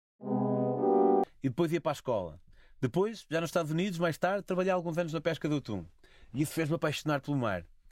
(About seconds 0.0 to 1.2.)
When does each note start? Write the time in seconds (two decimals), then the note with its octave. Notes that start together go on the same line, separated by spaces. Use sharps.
0.22 C3 G#3 B3
0.75 G3 A#3 B3 D4 F#4 G4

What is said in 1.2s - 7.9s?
e depois ia para a escola. Depois, já nos Estados Unidos, mais tarde, trabalhei alguns anos na pesca do atum. E isso fez-me apaixonar pelo mar.